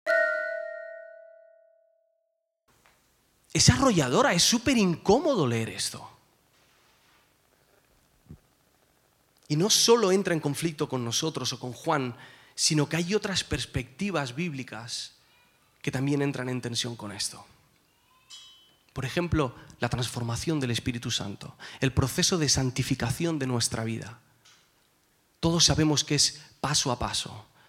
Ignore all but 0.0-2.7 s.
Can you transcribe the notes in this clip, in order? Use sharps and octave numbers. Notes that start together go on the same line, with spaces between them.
D#5 E5 F6 F#6 A#6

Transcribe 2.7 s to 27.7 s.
es arrolladora, es súper incómodo leer esto. Y no solo entra en conflicto con nosotros o con Juan, sino que hay otras perspectivas bíblicas que también entran en tensión con esto. Por ejemplo, la transformación del Espíritu Santo, el proceso de santificación de nuestra vida. Todos sabemos que es paso a paso